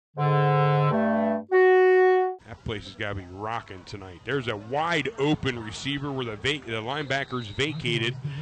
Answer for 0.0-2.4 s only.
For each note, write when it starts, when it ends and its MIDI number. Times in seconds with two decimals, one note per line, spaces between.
0.17 0.90 44
0.17 0.90 50
0.91 1.36 43
0.91 1.36 57
1.52 2.31 66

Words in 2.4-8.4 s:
That place has got to be rocking tonight. There's a wide open receiver where the, the linebackers vacated.